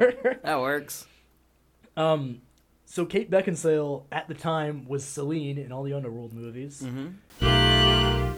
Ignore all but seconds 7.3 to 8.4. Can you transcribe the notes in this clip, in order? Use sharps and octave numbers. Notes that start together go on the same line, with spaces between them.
B1 A3 F4 G4 A#4 F#6